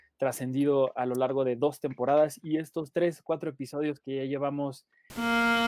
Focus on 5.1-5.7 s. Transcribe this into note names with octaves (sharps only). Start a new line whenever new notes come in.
A#3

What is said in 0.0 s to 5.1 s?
trascendido a lo largo de dos temporadas y estos tres, cuatro episodios que ya llevamos